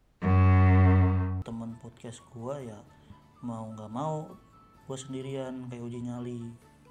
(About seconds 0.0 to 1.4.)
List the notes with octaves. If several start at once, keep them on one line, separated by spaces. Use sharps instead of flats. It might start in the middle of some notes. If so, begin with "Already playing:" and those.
F#2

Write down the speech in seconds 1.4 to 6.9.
temen podcast gue ya mau nggak mau gue sendirian kayak uji nyali.